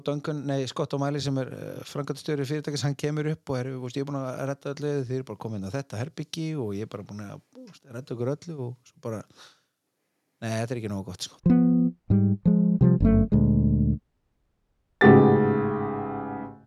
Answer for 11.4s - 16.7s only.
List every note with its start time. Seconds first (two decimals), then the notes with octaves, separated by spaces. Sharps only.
11.46 F3 B3
12.10 G#2 G3
12.45 F3 G#3
12.81 C3 F3 G3
13.00 G1 F#2 A3
13.32 D2 A#2 G#3
15.01 A1 G#2 C#3 F#4 G4 A6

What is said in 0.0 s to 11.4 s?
Duncan, nei Scott O'Malley sem er uh, frangatstjóri fyrirtækis, hann kemur upp og er, veist, ég er búin að redda öllu þið er bara komin að þetta herbyggi og ég er bara búin að veist, redda okkur öllu og svo bara nei, þetta er ekki nógu gott, sko.